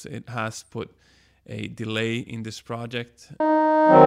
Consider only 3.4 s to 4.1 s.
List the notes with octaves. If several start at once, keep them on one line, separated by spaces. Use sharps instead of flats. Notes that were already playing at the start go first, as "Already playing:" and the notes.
Already playing: D#4
D#3 F#3 C4